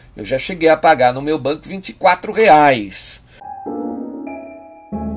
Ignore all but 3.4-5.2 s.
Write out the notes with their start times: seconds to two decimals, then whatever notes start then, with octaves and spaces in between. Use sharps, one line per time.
3.41 G5 G#5
3.66 A#3 B3 C#4 D4 F4 A4
3.85 C#4 D#4
4.26 E5 G#5 D7
4.92 D#1 A3 A4 G#5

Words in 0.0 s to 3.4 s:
Eu já cheguei a pagar no meu banco 24 reais